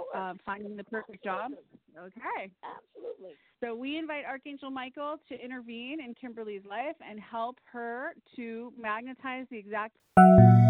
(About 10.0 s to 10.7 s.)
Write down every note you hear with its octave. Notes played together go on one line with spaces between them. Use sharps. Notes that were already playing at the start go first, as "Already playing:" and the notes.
F#3 E5 F#5
A#2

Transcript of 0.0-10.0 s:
um, finding the perfect job? Okay. Absolutely. So we invite Archangel Michael to intervene in Kimberly's life and help her to magnetize the exact